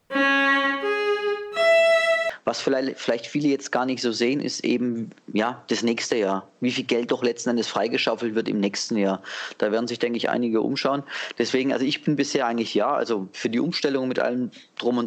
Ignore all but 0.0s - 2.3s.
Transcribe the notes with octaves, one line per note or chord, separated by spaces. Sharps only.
C#4
G#4
E5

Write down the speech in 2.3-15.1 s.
Was vielleicht, vielleicht viele jetzt gar nicht so sehen, ist eben ja das nächste Jahr. Wie viel Geld doch letzten Endes freigeschaufelt wird im nächsten Jahr. Da werden sich, denke ich, einige umschauen. Deswegen, also ich bin bisher eigentlich ja, also für die Umstellung mit allem drum und